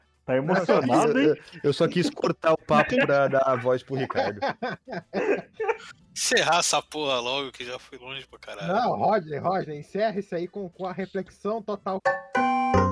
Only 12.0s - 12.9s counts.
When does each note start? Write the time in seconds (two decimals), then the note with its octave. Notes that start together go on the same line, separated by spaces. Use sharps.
12.06 C#5 G5 A5
12.35 B3 B4 G5 C6
12.74 F#2 G#4 A#4 C5